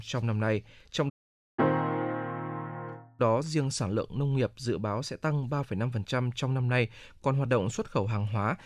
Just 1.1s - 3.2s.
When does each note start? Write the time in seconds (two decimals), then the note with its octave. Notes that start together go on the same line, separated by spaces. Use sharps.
1.58 A#2 D#3 C4